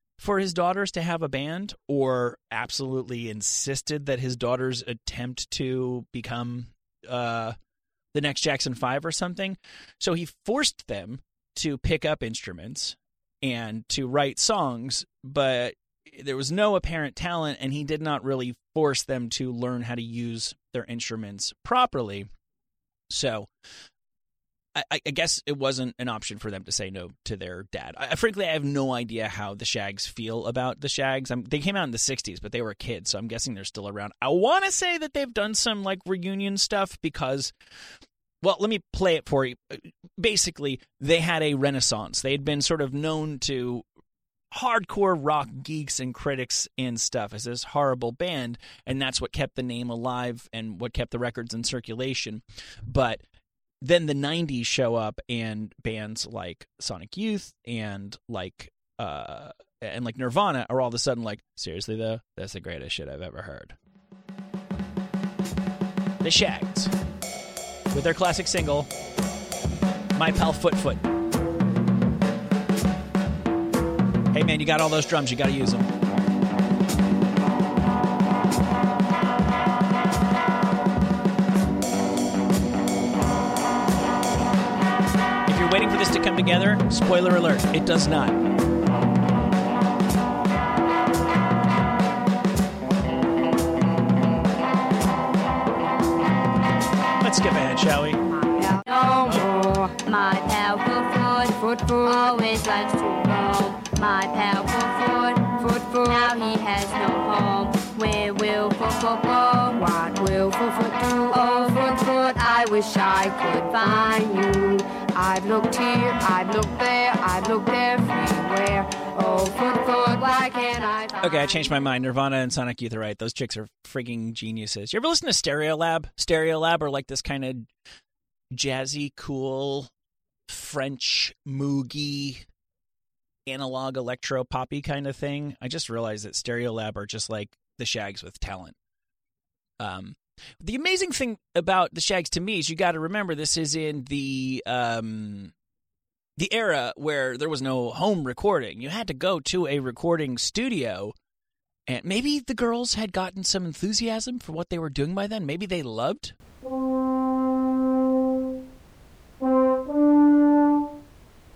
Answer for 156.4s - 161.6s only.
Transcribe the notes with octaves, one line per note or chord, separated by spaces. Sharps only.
C4
C4
D4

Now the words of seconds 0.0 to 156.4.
for his daughters to have a band or absolutely insisted that his daughters attempt to become uh, the next Jackson 5 or something. So he forced them to pick up instruments and to write songs, but there was no apparent talent, and he did not really force them to learn how to use their instruments properly. So I, I, guess it wasn't an option for them to say no to their dad. I, frankly, I have no idea how the Shags feel about the Shags. I'm, they came out in the '60s, but they were kids, so I'm guessing they're still around. I want to say that they've done some like reunion stuff because, well, let me play it for you. Basically, they had a renaissance. They had been sort of known to hardcore rock geeks and critics and stuff as this horrible band, and that's what kept the name alive and what kept the records in circulation. But then the 90s show up and bands like Sonic Youth and like uh and like Nirvana are all of a sudden like seriously though that's the greatest shit I've ever heard. The Shags with their classic single My Pal Foot Foot. Hey man, you got all those drums, you got to use them. Together? Spoiler alert, it does not. Let's skip ahead, shall we? My powerful foot, foot, foot always likes to roam. My powerful foot, foot, foot. Now he has no home. Where will foot, foot go? What will foot, foot do? Oh, foot, foot, I wish I could find you. I've looked here, I've looked there, I've looked everywhere. Oh, foot, foot, why can't I? Okay, I changed my mind. Nirvana and Sonic Youth are right. Those chicks are freaking geniuses. You ever listen to Stereolab? Stereo Lab, or like this kind of jazzy, cool French moogie analog electro poppy kind of thing. I just realized that Stereolab are just like the Shags with talent. Um, the amazing thing about the Shags to me is you got to remember this is in the um, the era where there was no home recording. You had to go to a recording studio, and maybe the girls had gotten some enthusiasm for what they were doing by then. Maybe they loved.